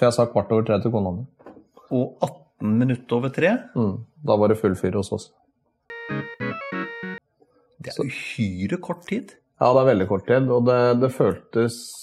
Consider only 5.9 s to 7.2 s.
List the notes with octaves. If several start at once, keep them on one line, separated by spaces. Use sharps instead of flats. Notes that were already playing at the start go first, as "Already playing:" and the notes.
Already playing: A#4
C#3 G#3 D#4
B2 G#3 C#4 B4
E5
C#5
F#3 C#4 E4 A#4
F#3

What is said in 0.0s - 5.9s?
For jeg sa kvart over tre til kona mi. Og 18 minutter over tre? Mm, da var det full fyr hos oss.